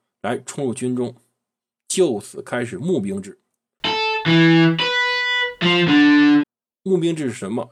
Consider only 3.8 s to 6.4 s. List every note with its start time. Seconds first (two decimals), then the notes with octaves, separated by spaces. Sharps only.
3.85 A4
4.26 E3
4.80 B4
5.62 F3
5.88 D3